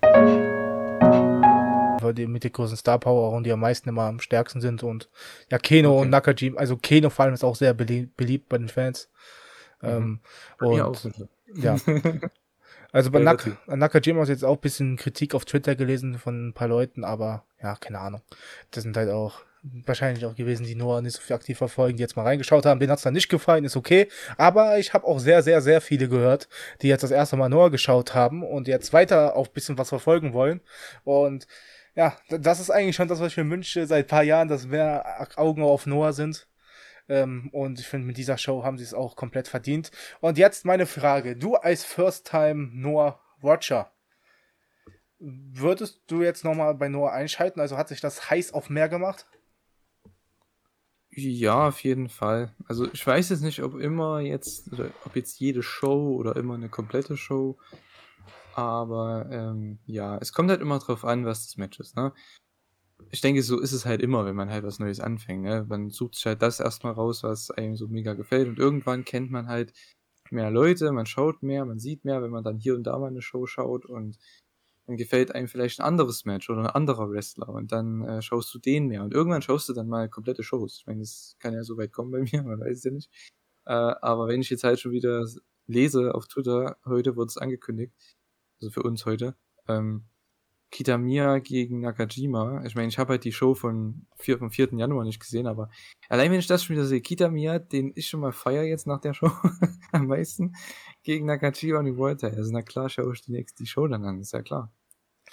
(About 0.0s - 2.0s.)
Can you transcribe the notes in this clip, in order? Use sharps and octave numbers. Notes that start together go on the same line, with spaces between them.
D#5
A#2 G#3 C#5
B2 F#3 D#5
G#5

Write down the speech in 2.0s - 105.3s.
Fall die mit der großen Star Power und die am meisten immer am stärksten sind und ja, Keno okay. und Nakajima, also Keno vor allem ist auch sehr beliebt, beliebt bei den Fans. Mhm. Ähm, und, ja, auch ja. Also bei Nak Nakajima ist jetzt auch ein bisschen Kritik auf Twitter gelesen von ein paar Leuten, aber ja, keine Ahnung. Das sind halt auch wahrscheinlich auch gewesen, die nur nicht so viel aktiv verfolgen, die jetzt mal reingeschaut haben. Den hat's dann nicht gefallen, ist okay. Aber ich habe auch sehr, sehr, sehr viele gehört, die jetzt das erste Mal Noah geschaut haben und jetzt weiter auch bisschen was verfolgen wollen. Und ja, das ist eigentlich schon das, was ich mir wünsche seit paar Jahren, dass mehr Augen auf Noah sind. Ähm, und ich finde, mit dieser Show haben sie es auch komplett verdient. Und jetzt meine Frage. Du als First-Time Noah Watcher, würdest du jetzt nochmal bei Noah einschalten? Also hat sich das heiß auf mehr gemacht? Ja, auf jeden Fall. Also ich weiß jetzt nicht, ob immer jetzt, ob jetzt jede Show oder immer eine komplette Show. Aber ähm, ja, es kommt halt immer drauf an, was das Match ist. Ne? Ich denke, so ist es halt immer, wenn man halt was Neues anfängt. Ne? Man sucht sich halt das erstmal raus, was einem so mega gefällt. Und irgendwann kennt man halt mehr Leute, man schaut mehr, man sieht mehr, wenn man dann hier und da mal eine Show schaut und dann gefällt einem vielleicht ein anderes Match oder ein anderer Wrestler und dann äh, schaust du den mehr. Und irgendwann schaust du dann mal komplette Shows. Ich meine, das kann ja so weit kommen bei mir, man weiß es ja nicht. Äh, aber wenn ich jetzt halt schon wieder lese auf Twitter, heute wurde es angekündigt, also für uns heute, ähm, Kitamiya gegen Nakajima. Ich meine, ich habe halt die Show von vier, vom 4. Januar nicht gesehen, aber allein wenn ich das schon wieder sehe, Kitamiya, den ich schon mal feier jetzt nach der Show am meisten, gegen Nakajima und die Volta. Also na klar schaue ich die nächste die Show dann an, ist ja klar.